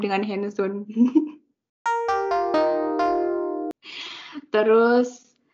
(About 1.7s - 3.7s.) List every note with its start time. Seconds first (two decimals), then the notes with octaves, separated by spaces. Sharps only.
1.86 A#4
2.08 G4
2.31 F4
2.54 D#4
2.99 F4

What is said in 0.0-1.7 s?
dengan Henson.